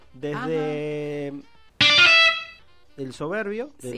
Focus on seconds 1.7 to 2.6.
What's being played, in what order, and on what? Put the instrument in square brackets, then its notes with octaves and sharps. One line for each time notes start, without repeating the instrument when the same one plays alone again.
[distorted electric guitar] D4
D5
F4
E5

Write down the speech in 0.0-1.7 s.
Desde